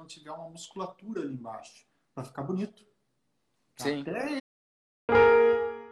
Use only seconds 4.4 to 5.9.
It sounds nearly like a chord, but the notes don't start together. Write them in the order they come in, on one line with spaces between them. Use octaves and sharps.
A#3 G#4 A#4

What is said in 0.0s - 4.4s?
tiver uma musculatura ali embaixo, para ficar bonito. Tá? Sim. É